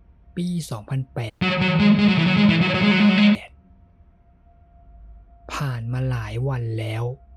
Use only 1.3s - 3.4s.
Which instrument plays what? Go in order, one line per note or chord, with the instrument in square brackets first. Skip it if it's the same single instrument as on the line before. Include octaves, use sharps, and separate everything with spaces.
[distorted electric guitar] F#3
F#3
G#3
G#3
F#3
E3
F#3
G#3
E3
F#3
F#3
G#3
F#3
G#3
F#3
G#3